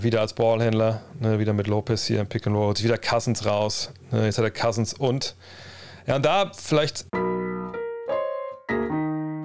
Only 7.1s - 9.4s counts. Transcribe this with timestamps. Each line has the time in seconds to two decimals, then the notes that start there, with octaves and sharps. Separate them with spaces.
7.13 B1 A#4 B5 B6
7.74 A#4
8.08 C5 C#5 D#5 C6
8.69 D2 A#3 G#4 A#6 B6
8.90 D#3 D#4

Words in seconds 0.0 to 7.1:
Wieder als Ballhändler. Ne, wieder mit Lopez hier im Pick and Roll. Wieder Cousins raus. Ne, jetzt hat er Cousins und. Ja, und da vielleicht.